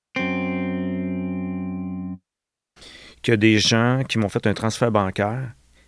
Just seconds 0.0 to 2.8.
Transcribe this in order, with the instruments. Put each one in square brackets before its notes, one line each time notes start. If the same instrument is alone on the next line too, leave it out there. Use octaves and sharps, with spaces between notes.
[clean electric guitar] F#2 C4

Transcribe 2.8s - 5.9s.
qu'il y a des gens qui m'ont fait un transfert bancaire,